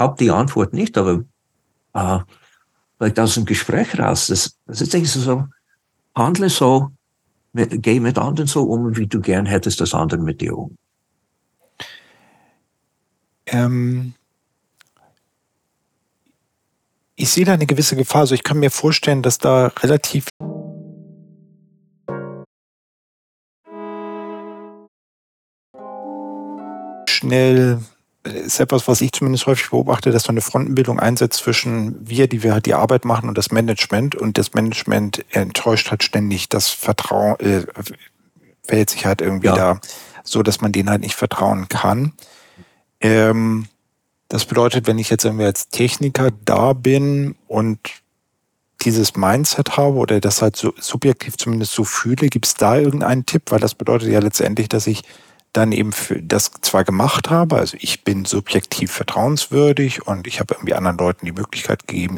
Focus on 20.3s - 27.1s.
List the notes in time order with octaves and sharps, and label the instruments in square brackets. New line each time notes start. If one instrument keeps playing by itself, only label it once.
[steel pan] D#3 E3 G3 A3
C#3 G3 F4 A#4 C5 C#5
[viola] G#3 E4
[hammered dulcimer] C3 G#3
[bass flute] D4
[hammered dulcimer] F#4 E5 F#5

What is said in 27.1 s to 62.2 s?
schnell ist etwas, was ich zumindest häufig beobachte, dass so eine Frontenbildung einsetzt zwischen wir, die wir halt die Arbeit machen und das Management und das Management enttäuscht halt ständig das Vertrauen, äh, verhält sich halt irgendwie ja. da so, dass man denen halt nicht vertrauen kann. Ähm, das bedeutet, wenn ich jetzt irgendwie als Techniker da bin und dieses Mindset habe oder das halt so subjektiv zumindest so fühle, gibt es da irgendeinen Tipp? Weil das bedeutet ja letztendlich, dass ich dann eben für das zwar gemacht habe, also ich bin subjektiv vertrauenswürdig und ich habe irgendwie anderen Leuten die Möglichkeit gegeben,